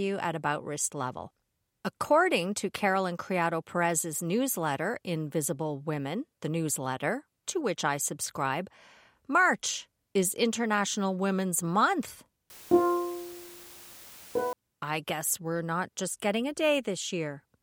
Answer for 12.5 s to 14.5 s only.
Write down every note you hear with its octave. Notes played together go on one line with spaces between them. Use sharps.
F4
B4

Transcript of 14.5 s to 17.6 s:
I guess we're not just getting a day this year.